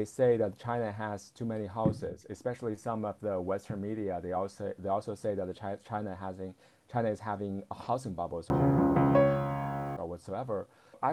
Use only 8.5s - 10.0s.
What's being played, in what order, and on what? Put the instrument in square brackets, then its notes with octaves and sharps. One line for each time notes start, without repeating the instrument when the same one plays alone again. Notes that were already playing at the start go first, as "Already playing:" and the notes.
Already playing: [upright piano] E1 C#2
C#3
C#2
C#2
C#5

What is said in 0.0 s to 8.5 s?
say that China has too many houses, especially some of the Western media. They also, they also say that China, having, China is having housing bubbles